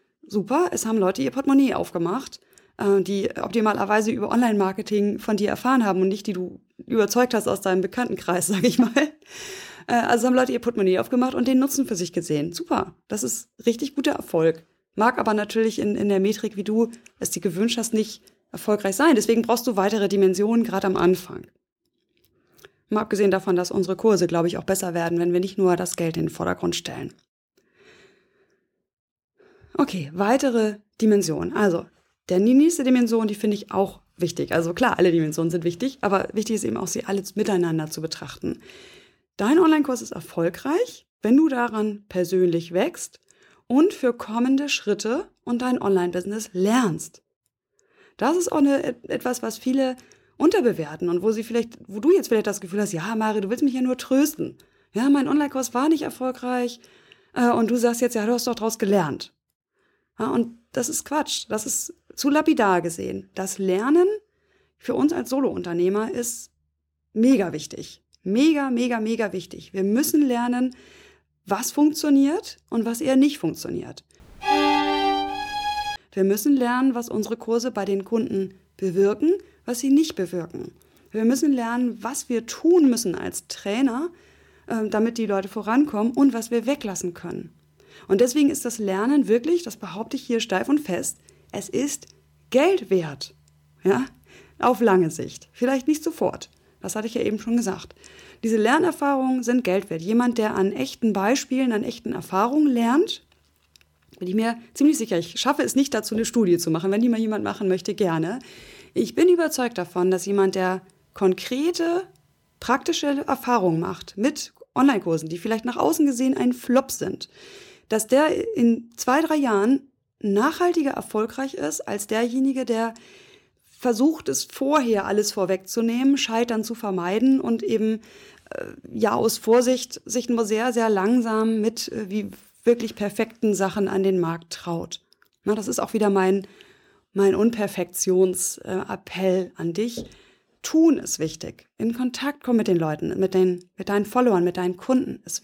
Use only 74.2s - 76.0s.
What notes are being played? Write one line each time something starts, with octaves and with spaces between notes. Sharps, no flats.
D4 G4 G#5
G5
G#5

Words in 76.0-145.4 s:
Wir müssen lernen, was unsere Kurse bei den Kunden bewirken was sie nicht bewirken. Wir müssen lernen, was wir tun müssen als Trainer, äh, damit die Leute vorankommen und was wir weglassen können. Und deswegen ist das Lernen wirklich, das behaupte ich hier steif und fest, es ist Geld wert. Ja? Auf lange Sicht. Vielleicht nicht sofort. Das hatte ich ja eben schon gesagt. Diese Lernerfahrungen sind Geld wert. Jemand, der an echten Beispielen, an echten Erfahrungen lernt, bin ich mir ziemlich sicher, ich schaffe es nicht dazu, eine Studie zu machen. Wenn die mal jemand machen möchte, gerne. Ich bin überzeugt davon, dass jemand, der konkrete, praktische Erfahrungen macht mit Online-Kursen, die vielleicht nach außen gesehen ein Flop sind, dass der in zwei, drei Jahren nachhaltiger erfolgreich ist als derjenige, der versucht es vorher alles vorwegzunehmen, Scheitern zu vermeiden und eben äh, ja aus Vorsicht sich nur sehr, sehr langsam mit äh, wie wirklich perfekten Sachen an den Markt traut. Na, das ist auch wieder mein mein Unperfektionsappell an dich. Tun ist wichtig. In Kontakt kommen mit den Leuten, mit, den, mit deinen Followern, mit deinen Kunden ist